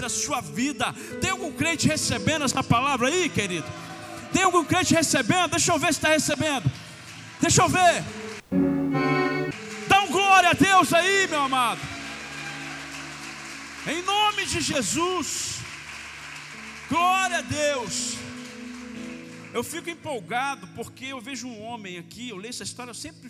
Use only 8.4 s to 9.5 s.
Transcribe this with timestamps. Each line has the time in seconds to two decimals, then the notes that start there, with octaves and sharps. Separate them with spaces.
8.52 D#2 F#3 C#4
8.94 D3 C4 F#4